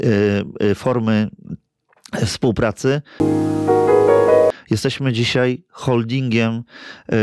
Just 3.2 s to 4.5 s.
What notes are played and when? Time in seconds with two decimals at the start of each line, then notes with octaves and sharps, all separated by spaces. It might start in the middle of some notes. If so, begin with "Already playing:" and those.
Already playing: G#2 D#3 A#3 C#4 F4 G#4
3.67 F#4 A#4
3.87 G#4 B4
4.07 A#4 C#5
4.28 B4 D#5